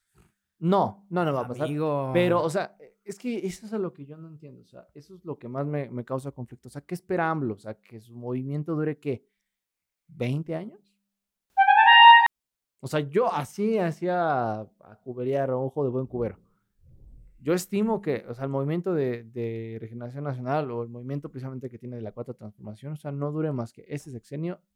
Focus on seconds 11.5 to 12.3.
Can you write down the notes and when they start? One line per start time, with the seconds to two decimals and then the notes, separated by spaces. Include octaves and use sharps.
11.57 G5
11.66 G#5
11.76 A5
11.85 A#5